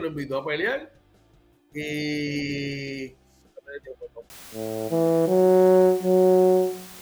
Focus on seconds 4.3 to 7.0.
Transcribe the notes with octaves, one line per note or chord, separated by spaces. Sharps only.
A2
E3
F#3
F#3